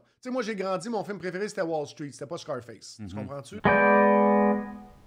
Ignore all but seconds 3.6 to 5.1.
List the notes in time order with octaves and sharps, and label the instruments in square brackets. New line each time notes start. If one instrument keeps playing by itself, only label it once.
[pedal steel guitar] G#3 B3 D5 G6